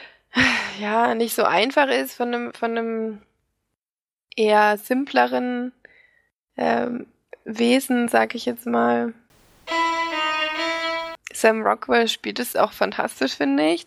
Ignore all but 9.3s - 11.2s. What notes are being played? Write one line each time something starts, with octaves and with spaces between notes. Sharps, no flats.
E4
D#4
E4